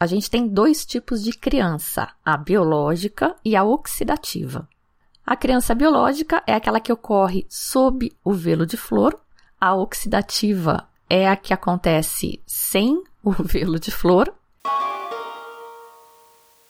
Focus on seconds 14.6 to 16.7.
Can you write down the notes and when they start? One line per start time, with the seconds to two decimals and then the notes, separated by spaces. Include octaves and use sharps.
14.65 E5 F#5 G#5 C#6
14.80 F4 G4 D5
15.11 A#4 D#5